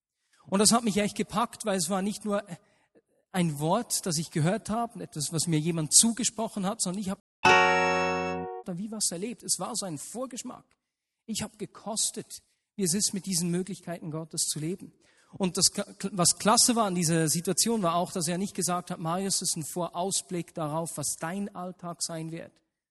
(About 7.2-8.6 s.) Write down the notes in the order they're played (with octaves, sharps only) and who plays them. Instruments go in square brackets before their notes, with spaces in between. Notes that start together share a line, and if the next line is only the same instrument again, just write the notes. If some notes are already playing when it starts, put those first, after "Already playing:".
[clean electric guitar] F2 A5 [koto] F#4 A#4 [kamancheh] C#5 E6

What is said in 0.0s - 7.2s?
Und das hat mich echt gepackt, weil es war nicht nur ein Wort, das ich gehört habe, etwas, was mir jemand zugesprochen hat, sondern ich habe